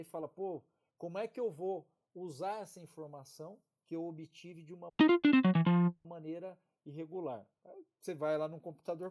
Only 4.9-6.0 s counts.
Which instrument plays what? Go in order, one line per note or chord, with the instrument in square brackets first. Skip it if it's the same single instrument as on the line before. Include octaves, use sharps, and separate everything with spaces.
[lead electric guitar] D#4
F4
D4
C4
F#3
E3
F3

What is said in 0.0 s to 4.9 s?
fala, pô, como é que eu vou usar essa informação que eu obtive de uma